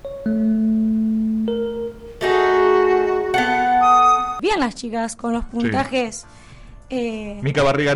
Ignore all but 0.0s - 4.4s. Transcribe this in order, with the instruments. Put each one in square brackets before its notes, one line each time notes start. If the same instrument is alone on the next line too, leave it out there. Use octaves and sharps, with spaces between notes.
[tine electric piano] C#5
A3
A#4
[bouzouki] A3 D#4 G#4 [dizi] F#4
[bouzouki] B3 A4 F#5
[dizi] D#6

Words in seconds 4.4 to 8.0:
Bien las chicas con los puntajes. eh, Mica Barriga